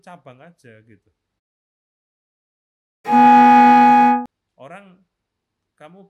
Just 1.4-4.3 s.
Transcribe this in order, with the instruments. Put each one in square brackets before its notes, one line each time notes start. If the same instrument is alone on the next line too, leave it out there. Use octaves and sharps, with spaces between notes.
[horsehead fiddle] B3 G#5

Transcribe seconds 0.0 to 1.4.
cabang aja gitu.